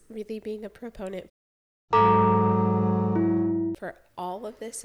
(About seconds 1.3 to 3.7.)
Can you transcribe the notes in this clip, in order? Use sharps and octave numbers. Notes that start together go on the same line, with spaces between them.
G#2 F#3 A4 A#5 D6
E4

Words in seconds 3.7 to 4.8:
for all of this